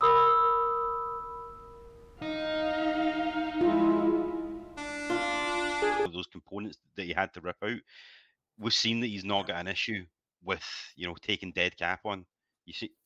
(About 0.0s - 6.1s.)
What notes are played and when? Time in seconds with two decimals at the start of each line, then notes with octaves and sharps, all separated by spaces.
0.01 A#4 B5 D#6 E6
2.22 D#4 F5
3.61 G#3 E4 F4
4.77 D4
5.10 F4
5.82 G#4